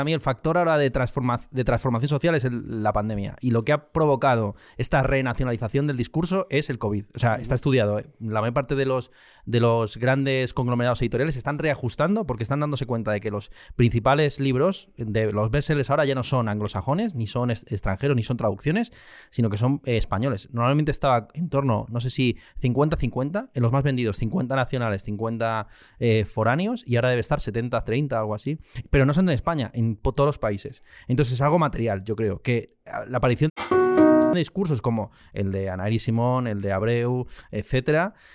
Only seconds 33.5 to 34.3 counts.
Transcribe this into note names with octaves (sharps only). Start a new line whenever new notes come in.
F#4
D#4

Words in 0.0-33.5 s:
mí el factor ahora de, transforma- de transformación social es el- la pandemia. Y lo que ha provocado esta renacionalización del discurso es el COVID. O sea, está estudiado. ¿eh? La mayor parte de los, de los grandes conglomerados editoriales están reajustando porque están dándose cuenta de que los principales libros de los bestsellers ahora ya no son anglosajones, ni son extranjeros, ni son traducciones, sino que son eh, españoles. Normalmente estaba en torno, no sé si 50-50, en los más vendidos 50 nacionales, 50 eh, foráneos, y ahora debe estar 70-30, algo así. Pero no son de España, en todos los países. Entonces es algo material, yo creo, que la aparición